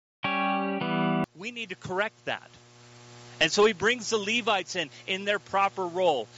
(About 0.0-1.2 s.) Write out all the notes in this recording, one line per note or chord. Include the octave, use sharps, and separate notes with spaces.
G3 C#4 G4 C#5
E3 G3 B3